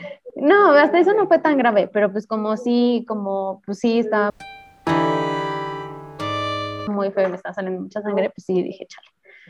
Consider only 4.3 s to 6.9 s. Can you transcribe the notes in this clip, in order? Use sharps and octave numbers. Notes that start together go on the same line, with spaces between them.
G5
D3 E3 D#4 G4 B5
G#2 D5